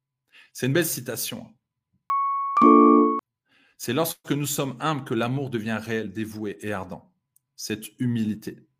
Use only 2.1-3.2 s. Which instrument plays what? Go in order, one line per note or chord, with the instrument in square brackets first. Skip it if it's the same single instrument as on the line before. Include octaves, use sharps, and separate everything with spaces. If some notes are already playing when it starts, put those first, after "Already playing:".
Already playing: [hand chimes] C#6
D6
A#3 D4 F4 A4 C#6